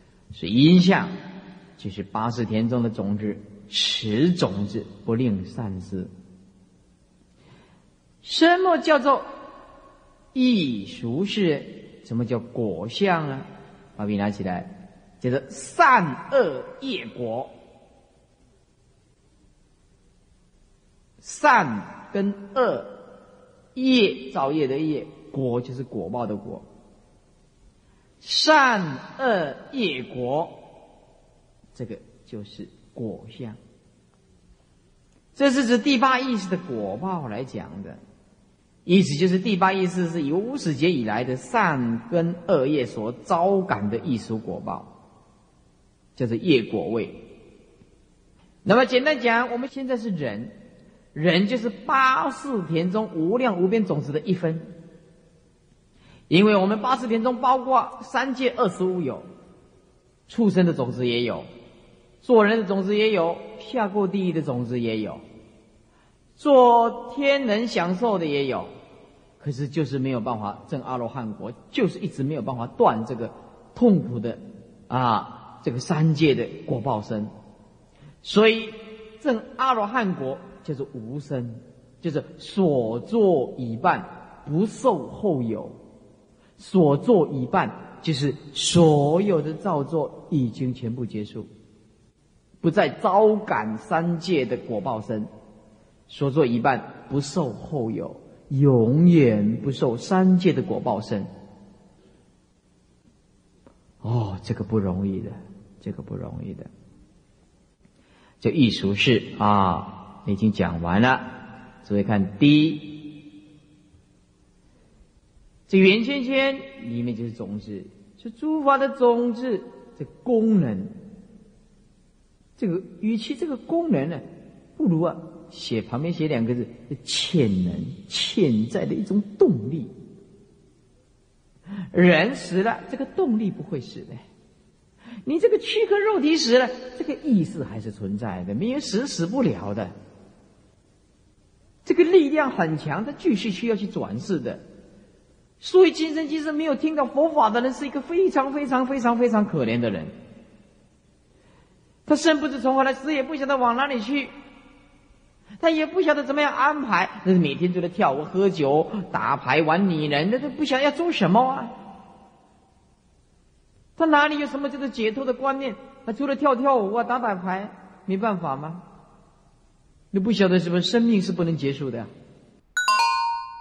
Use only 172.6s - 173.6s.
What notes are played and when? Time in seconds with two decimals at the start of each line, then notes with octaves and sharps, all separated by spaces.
172.77 F#6
172.88 C6
172.99 A#5